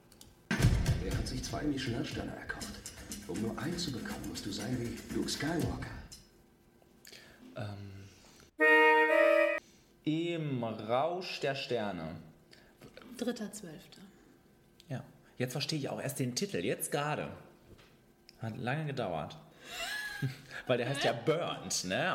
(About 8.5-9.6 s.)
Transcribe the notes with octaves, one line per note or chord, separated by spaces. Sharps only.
D#4 A#4
E4 D5 D#5